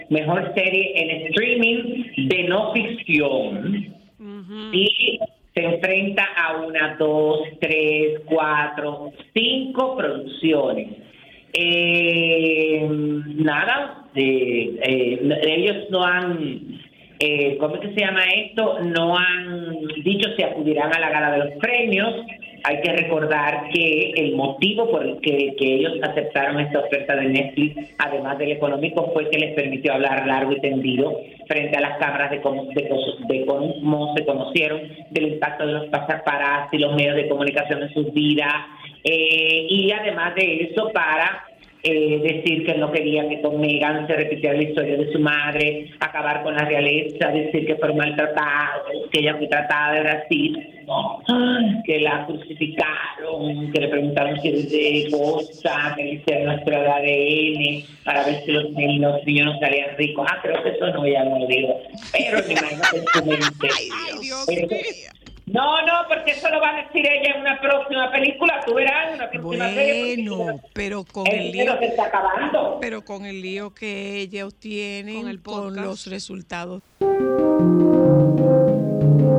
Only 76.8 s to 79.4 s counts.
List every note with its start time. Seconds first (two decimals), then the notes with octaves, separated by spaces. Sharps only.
77.01 G4
77.20 C4
77.38 D#4
77.59 F3
77.80 D#4
77.93 C4
78.05 D3
78.20 E3
78.38 C4
78.68 G#3
79.01 D3
79.19 C4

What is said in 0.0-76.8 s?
Mejor Serie en Streaming de No Ficción y se enfrenta a una, dos, tres, cuatro, cinco producciones. Eh, nada, eh, eh, ellos no han, eh, ¿cómo que se llama esto? No han dicho si acudirán a la gala de los premios. Hay que recordar que el motivo por el que, ellos aceptaron esta oferta de Netflix, además del económico, fue que les permitió hablar largo y tendido frente a las cámaras de cómo, de, cómo se conocieron, del impacto de los paparazzi y los medios de comunicación en sus vidas, eh, y además de eso para eh, decir que no quería que con Meghan se repitiera la historia de su madre, acabar con la realeza, decir que fue maltratada, que ella fue tratada de racismo, que la crucificaron, que le preguntaron si es de cosa, que le hicieron nuestro ADN para ver si los, los niños no salían ricos. Ah, creo que eso no, ya no lo digo. Pero me imagino que su mente. Eso- no, no, porque eso lo va a decir ella en una próxima película, tú verás, una próxima serie. Bueno, pero con El el lío se está acabando. Pero con el lío que ellos tienen Con el los resultados